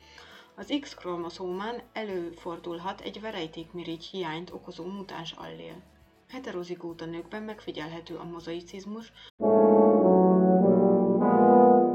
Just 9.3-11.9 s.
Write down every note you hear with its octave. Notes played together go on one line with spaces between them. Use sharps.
A#1 G#2 F3 A3 C#4
A1 A2 F#3
B1 A#2 G3
A#2 F3 G#3 B3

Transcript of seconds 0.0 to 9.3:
Az X-kromoszómán előfordulhat egy verejtékmirigy hiányt okozó mutáns allél. Heterozigóta nőkben megfigyelhető a mozaicizmus,